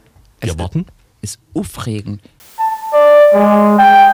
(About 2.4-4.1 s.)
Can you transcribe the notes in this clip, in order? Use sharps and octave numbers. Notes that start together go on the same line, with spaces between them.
A5
D5
G#3
G5